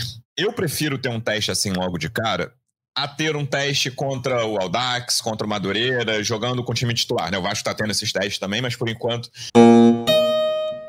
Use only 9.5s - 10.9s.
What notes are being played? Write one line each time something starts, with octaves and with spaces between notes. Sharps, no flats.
A#2
D#5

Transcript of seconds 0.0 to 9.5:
eu prefiro ter um teste assim logo de cara a ter um teste contra o Aldax, contra o Madureira, jogando com o time titular. Né? O Vasco está tendo esses testes também, mas por enquanto